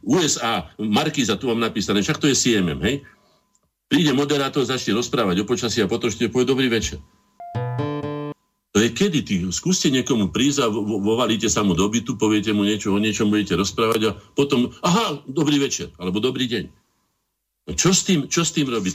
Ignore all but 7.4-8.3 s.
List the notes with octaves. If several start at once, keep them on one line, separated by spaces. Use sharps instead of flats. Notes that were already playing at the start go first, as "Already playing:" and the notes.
Already playing: F5
B2
D3
D3